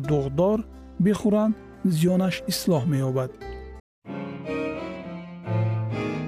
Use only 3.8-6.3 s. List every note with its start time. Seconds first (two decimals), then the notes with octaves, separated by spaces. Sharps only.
4.05 G2 C#3 F3
4.44 D2 C#4 D#4 A#4 D#5
4.74 F#3 C4 E4
5.04 F3
5.43 A2 F3
5.89 D2 B2 D#3 G#4 D5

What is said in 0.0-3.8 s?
дуғдор бихӯранд зиёнаш ислоҳ меёбад.